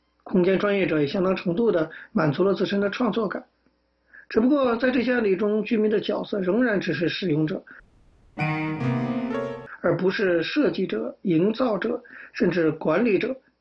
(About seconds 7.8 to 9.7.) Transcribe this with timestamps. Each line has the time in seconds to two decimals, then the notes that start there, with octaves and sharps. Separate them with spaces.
8.39 D#3 F#5 D7 D#7
8.80 C3 A#3 B3
9.30 A4 A#4 C#5